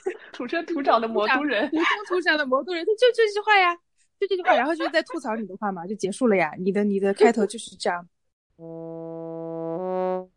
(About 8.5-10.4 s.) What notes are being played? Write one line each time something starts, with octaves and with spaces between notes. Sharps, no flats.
E3
F#3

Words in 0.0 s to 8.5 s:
土生土长的魔都人土。生土长的魔都人，就这句话呀，就这句话，然后就是在吐槽你的话嘛，就结束了呀。你的你的开头就是这样，